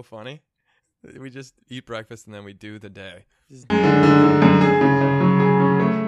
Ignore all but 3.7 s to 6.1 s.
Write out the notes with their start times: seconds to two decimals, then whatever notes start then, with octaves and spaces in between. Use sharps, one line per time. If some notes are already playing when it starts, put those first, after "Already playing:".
Already playing: F#2 G#3
3.83 D3
4.03 D3
4.22 D3
4.42 F#2
4.61 G#4
4.81 C#3
5.01 C#3
5.20 F#3
5.40 G#4
5.60 C#4
5.80 A3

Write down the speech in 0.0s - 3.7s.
funny. We just eat breakfast and then we do the day. Just